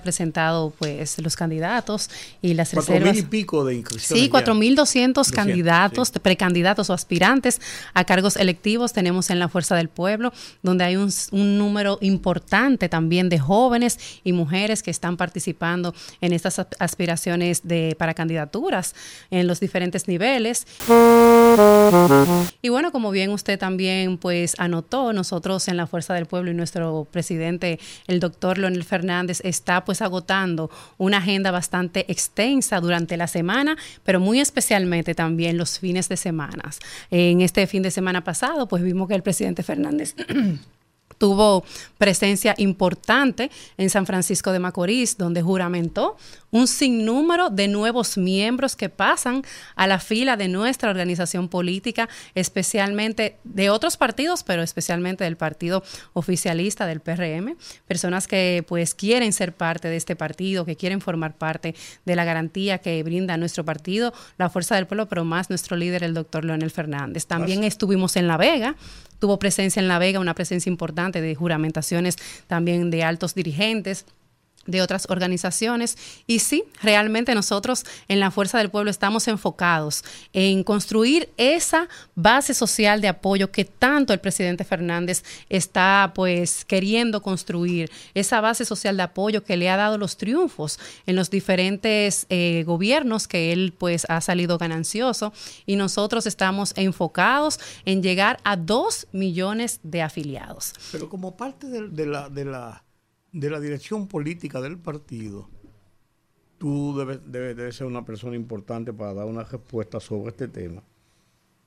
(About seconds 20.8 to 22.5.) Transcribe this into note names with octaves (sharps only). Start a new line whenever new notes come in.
A#3
G#3
F3
C#3
F3